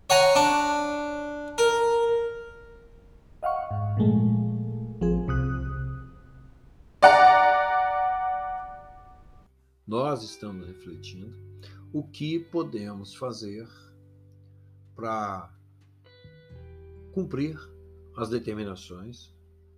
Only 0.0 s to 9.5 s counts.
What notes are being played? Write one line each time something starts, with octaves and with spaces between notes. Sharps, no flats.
C#5 F#5 G#5 A#5
D4
A#4
D#5 F5 F#5 C#6
G#2
A#2 F3 G#3 A3
A1 F3 C4 G#4
C2 C3 D#6 F#6
D5 F#5 A#5